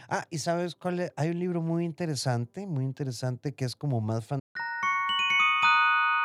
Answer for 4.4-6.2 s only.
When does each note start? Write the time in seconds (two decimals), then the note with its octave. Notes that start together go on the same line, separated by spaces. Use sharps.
4.55 A#5 F#6 A#6
4.83 C#6 C#7
5.09 F#7
5.19 D#7
5.30 C#7
5.40 D#6 D#7
5.62 A#5 D#6 F#6 D#7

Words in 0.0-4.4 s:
Ah, y sabes cuál hay un libro muy interesante, muy interesante que es como más